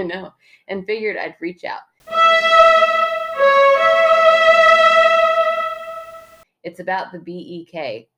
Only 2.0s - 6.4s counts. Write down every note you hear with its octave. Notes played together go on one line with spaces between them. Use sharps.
E5
C#5
E5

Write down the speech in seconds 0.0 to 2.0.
I know, and figured I'd reach out.